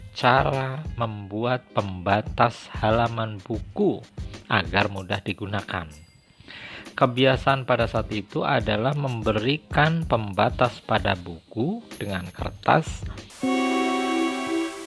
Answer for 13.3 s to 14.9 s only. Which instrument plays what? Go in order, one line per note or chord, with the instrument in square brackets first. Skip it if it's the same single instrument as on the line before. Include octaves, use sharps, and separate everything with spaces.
[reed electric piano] C4 [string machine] E4 G4 [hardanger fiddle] F#4 [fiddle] C#5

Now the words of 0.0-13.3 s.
cara membuat pembatas halaman buku agar mudah digunakan. Kebiasaan pada saat itu adalah memberikan pembatas pada buku dengan kertas